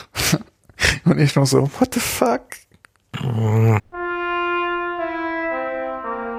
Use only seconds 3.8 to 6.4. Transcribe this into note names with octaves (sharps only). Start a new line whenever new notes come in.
F4
E4
C4
A#3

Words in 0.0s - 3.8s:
und ich noch so, what the fuck?